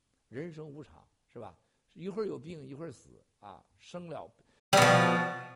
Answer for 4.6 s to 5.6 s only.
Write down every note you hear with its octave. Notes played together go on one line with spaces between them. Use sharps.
B2 F3 G3